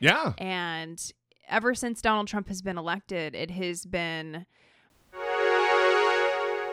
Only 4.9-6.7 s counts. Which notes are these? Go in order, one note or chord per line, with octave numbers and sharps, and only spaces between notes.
F#4 G#4 A#4 C#5 F#5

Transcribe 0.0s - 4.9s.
Yeah. And ever since Donald Trump has been elected, it has been